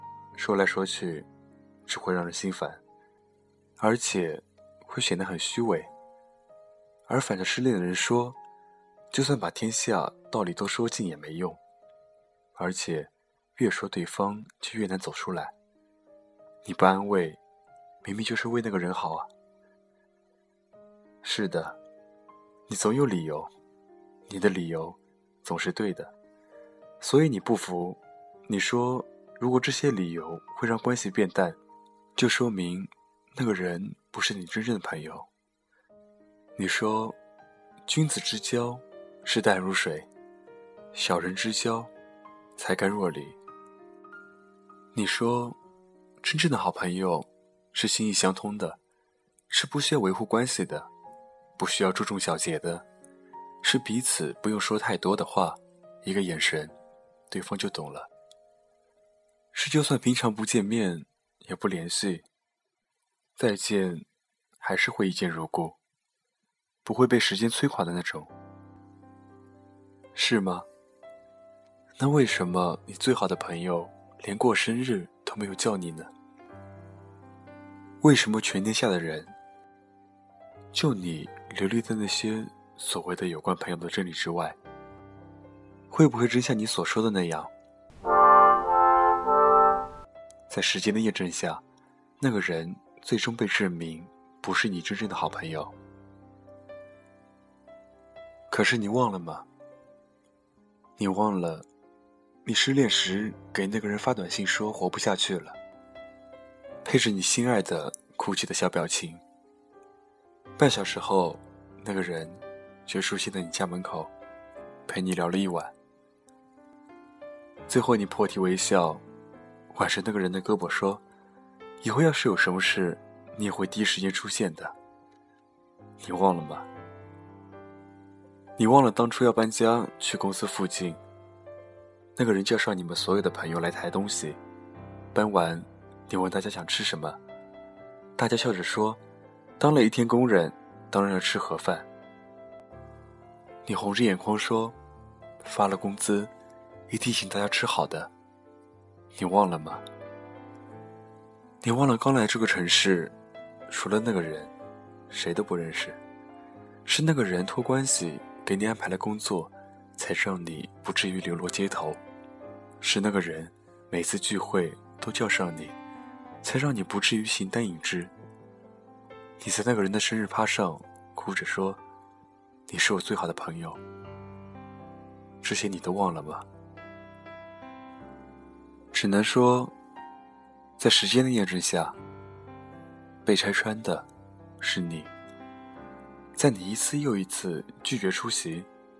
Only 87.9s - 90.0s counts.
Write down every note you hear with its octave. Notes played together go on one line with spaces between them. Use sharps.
G3 C4 F4 A4 D5
C4 F4 A4
G3 C4 A4 D5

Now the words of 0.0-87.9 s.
说来说去，只会让人心烦。而且会显得很虚伪，而反着失恋的人说，就算把天下道理都说尽也没用，而且越说对方就越难走出来。你不安慰，明明就是为那个人好啊。是的，你总有理由，你的理由总是对的，所以你不服。你说，如果这些理由会让关系变淡，就说明。那个人不是你真正的朋友。你说，君子之交是淡如水，小人之交才甘若醴。你说，真正的好朋友是心意相通的，是不需要维护关系的，不需要注重小节的，是彼此不用说太多的话，一个眼神，对方就懂了。是就算平常不见面也不联系。再见，还是会一见如故，不会被时间摧垮的那种，是吗？那为什么你最好的朋友连过生日都没有叫你呢？为什么全天下的人，就你流离在那些所谓的有关朋友的真理之外？会不会真像你所说的那样，